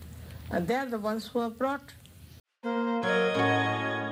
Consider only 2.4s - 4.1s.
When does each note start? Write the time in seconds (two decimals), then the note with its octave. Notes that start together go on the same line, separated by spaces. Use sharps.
2.63 A#3 C5
3.03 F#3 A#4 D#5 G#6
3.34 A2 C#4 F#4